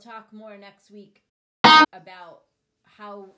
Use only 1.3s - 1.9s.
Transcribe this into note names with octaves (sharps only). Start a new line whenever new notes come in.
D#4